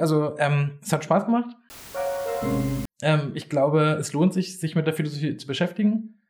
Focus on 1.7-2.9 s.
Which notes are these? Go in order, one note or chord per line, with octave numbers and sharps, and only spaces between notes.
C#5 F5 F#5 A#5 D6
A#4 C#5 F5 A#5 C6 E6
G#1 C3 G#3 C#4 C6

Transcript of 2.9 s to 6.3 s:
Ähm, ich glaube, es lohnt sich, sich mit der Philosophie zu beschäftigen.